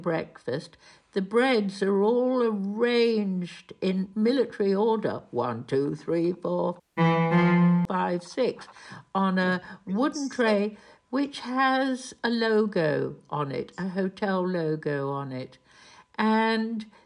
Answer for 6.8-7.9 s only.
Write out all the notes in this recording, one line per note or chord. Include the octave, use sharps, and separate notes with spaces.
E3
F3